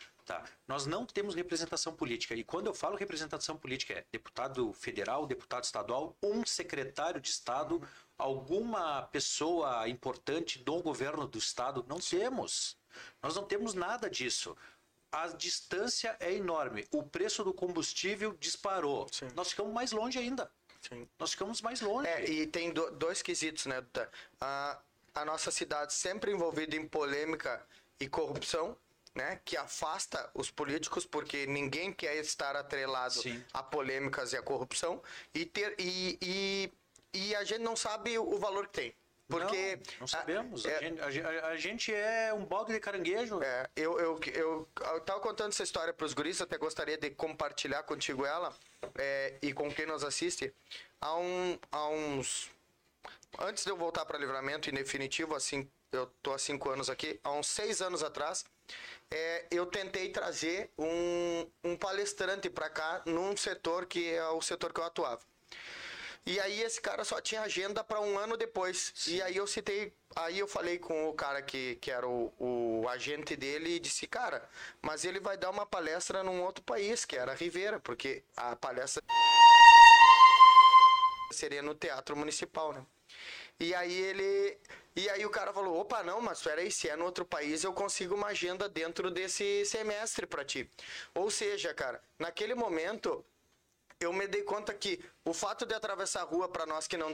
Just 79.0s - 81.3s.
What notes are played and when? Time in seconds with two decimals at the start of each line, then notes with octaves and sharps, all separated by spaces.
79.13 A#5
80.02 C6